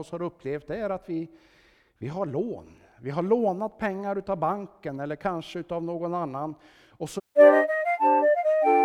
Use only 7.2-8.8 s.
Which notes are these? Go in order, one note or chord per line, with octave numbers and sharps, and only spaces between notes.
D4 G4 C5 D5
D#5
D#5
F5
D4 G4 C5 A5
D5
F5
D#5
D4 F4 A4 G5